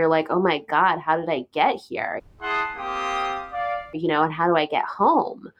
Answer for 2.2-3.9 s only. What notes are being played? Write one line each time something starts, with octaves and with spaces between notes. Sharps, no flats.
E4 G#4 F#5 A5 C6 D#6
A#3 C4 F4 G4 F5 D#6
D5 F5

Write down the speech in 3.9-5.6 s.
You know, and how do I get home?